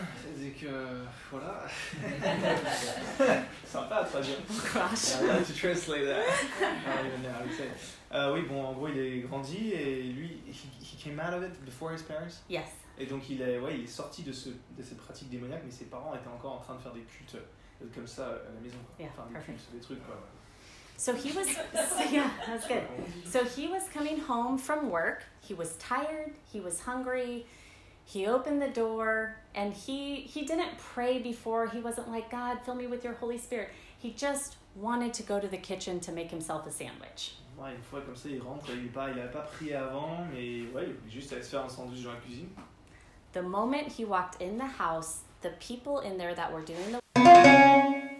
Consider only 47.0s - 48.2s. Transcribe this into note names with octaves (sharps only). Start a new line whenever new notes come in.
B3
F4
F#3
C#4